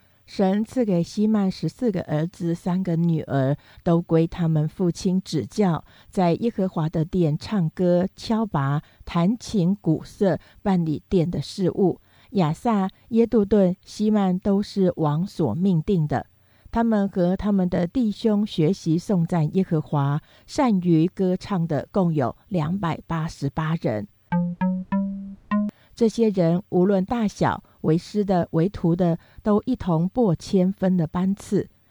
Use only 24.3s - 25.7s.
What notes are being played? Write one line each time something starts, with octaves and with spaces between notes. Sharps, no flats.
F3
F#3
G3
G#3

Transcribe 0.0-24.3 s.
神赐给西曼十四个儿子，三个女儿，都归他们父亲指教，在耶和华的殿唱歌、敲拔、弹琴、鼓瑟，办理殿的事务。亚萨、耶杜顿、西曼都是王所命定的。他们和他们的弟兄学习颂赞耶和华，善于歌唱的共有两百八十八人。